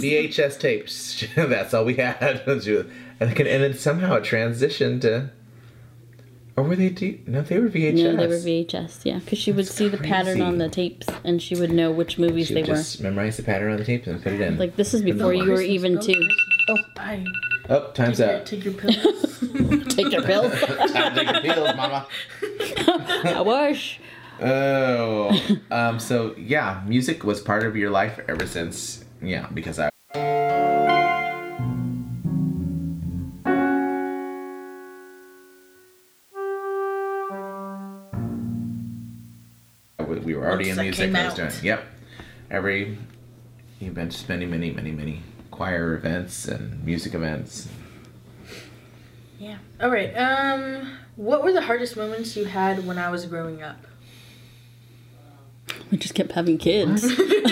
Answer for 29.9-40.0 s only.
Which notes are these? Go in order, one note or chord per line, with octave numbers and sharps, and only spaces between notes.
D3 F5
D2 F#3
F4 F#5 C6
A#1 B2
E1 D#3 F#3 C4
E2 C#4
F#1 F2
C#4 F#4
G4
G4
G3
A#1 G2 A#2